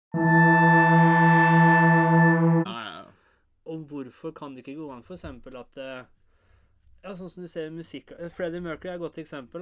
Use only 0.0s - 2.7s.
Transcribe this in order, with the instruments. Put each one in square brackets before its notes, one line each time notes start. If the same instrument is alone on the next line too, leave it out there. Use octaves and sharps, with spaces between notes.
[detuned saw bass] E3 [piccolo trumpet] A5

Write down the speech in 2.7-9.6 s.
Ja, ja, ja. Og hvorfor kan det ikke gå an for eksempel at eh, Ja, sånn som du ser musikk Freddie Mercury er et godt eksempel.